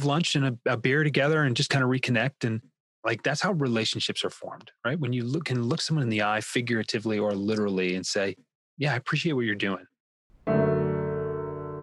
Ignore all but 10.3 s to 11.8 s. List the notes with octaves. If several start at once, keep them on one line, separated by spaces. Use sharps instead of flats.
F#2 D3 F#3 A3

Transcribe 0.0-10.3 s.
lunch and a, a beer together, and just kind of reconnect. And like that's how relationships are formed, right? When you look can look someone in the eye, figuratively or literally, and say, "Yeah, I appreciate what you're doing."